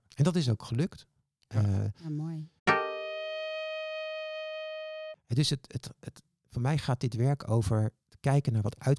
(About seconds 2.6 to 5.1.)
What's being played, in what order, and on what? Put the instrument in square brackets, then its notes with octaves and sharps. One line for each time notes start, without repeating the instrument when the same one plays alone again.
[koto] G4 A4 A#4 [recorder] D#5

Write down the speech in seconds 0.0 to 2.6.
En dat is ook gelukt. Ja. Eh, Ja, mooi.